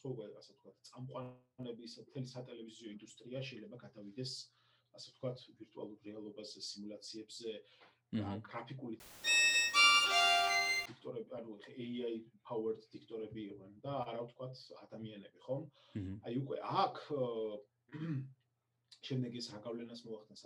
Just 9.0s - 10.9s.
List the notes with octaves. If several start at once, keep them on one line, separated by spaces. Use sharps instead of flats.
A#6 E7
D6 F6
G4 F5
C7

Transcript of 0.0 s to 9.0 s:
ხო უკვე ასე თქვა წამყვანების მთელი სატელევიზიო ინდუსტრია შეიძლება გადავიდეს ასე თქვა ვირტუალურ რეალობაზე სიმულაციებზე გრაფიკული